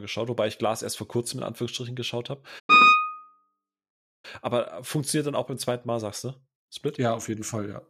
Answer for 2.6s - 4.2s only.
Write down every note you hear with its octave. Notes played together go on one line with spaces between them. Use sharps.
D#6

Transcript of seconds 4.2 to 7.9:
Aber funktioniert dann auch beim zweiten Mal, sagst du? Split? Ja, auf jeden Fall, ja.